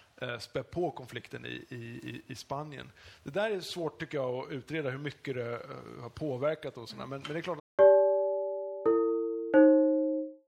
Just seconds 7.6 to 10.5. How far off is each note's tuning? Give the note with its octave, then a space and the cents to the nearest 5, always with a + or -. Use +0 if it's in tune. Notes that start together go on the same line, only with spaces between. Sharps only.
G4 +0 D5 -30 A5 -45
E4 +25 A4 +45
D#4 +0 C5 +40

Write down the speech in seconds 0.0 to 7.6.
Eh, spä på konflikten i, i, i Spanien. Det där är svårt tycker jag att utreda hur mycket det eh, har påverkat. Och såna. Men, men, det är klart